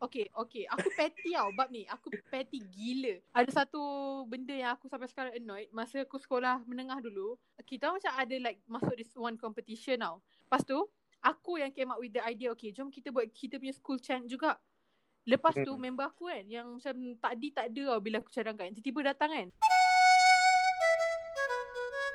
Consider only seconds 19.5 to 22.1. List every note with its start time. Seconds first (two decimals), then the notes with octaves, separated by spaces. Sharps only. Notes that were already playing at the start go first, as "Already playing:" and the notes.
19.62 A5
19.69 F#5
20.80 E5
20.98 E5
21.36 C#5
21.48 B4
21.74 B4
21.91 C#5